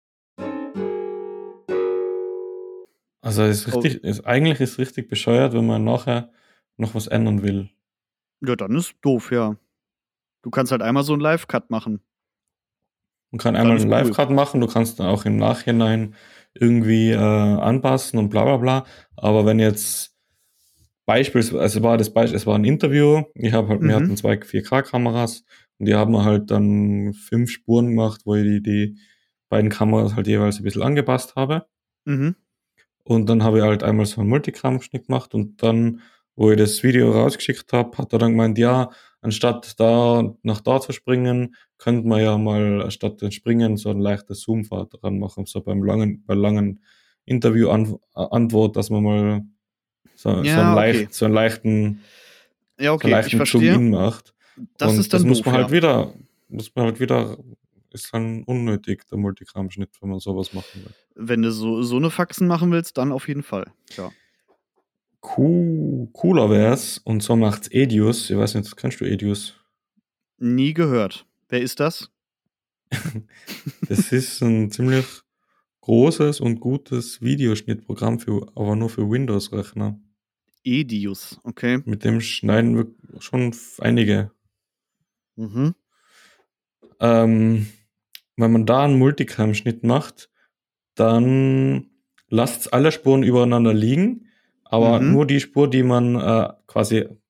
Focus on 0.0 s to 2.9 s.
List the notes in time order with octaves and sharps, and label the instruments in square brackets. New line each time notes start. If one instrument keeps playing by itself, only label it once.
[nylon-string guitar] C4 C#4 D#4 A4 C#5
G3 A#3 F#4 G#4
F#4 G#4 A#4 B4 C#5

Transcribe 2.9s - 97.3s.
Also es ist richtig, es, eigentlich ist es richtig bescheuert, wenn man nachher noch was ändern will. Ja, dann ist doof, ja. Du kannst halt einmal so einen Live-Cut machen. Man kann einmal ist einen cool. Live-Cut machen, du kannst dann auch im Nachhinein irgendwie äh, anpassen und bla bla bla. Aber wenn jetzt beispielsweise, also war das Beispiel, es war ein Interview, ich habe halt, Mhm. wir hatten zwei 4K-Kameras und die haben halt dann fünf Spuren gemacht, wo ich die, die beiden Kameras halt jeweils ein bisschen angepasst habe. Mhm. Und dann habe ich halt einmal so einen Multicam-Schnitt gemacht und dann, wo ich das Video rausgeschickt habe, hat er dann gemeint, ja, anstatt da nach da zu springen, könnte man ja mal statt den Springen so ein leichtes Zoom-Fahrt dran machen, so beim langen, bei langen Interview-Antwort, dass man mal so, Ja, so, einen, okay. leicht, so einen leichten, Ja, so okay, einen ich leichten. Zoom-In macht. Das und ist dann das muss doof, man halt ja. wieder, muss man halt wieder, ist dann unnötig, der Multicam-Schnitt, wenn man sowas machen will. Wenn du so, so eine Faxen machen willst, dann auf jeden Fall. Ja. Cool, cooler wär's, und so macht's Edius. Ich weiß nicht, kennst du Edius? Nie gehört. Wer ist das? Das ist ein ziemlich großes und gutes Videoschnittprogramm, für, aber nur für Windows-Rechner. Edius, okay. Mit dem schneiden wir schon einige. Mhm. Ähm, wenn man da einen Multicam-Schnitt macht, dann lasst alle Spuren übereinander liegen, aber Mhm. nur die Spur, die man äh, quasi